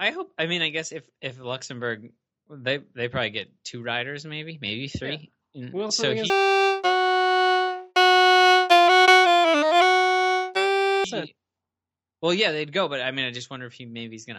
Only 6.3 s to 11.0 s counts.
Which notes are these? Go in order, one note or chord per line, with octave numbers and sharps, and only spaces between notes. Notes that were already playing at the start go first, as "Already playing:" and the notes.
Already playing: G4
F#4
F#4
F4
F#4
F#4
F4
E4
D4
D#4
F4
F#4
G4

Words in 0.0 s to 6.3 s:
I hope. I mean, I guess if if Luxembourg, they they probably get two riders, maybe maybe three. And Who else so he.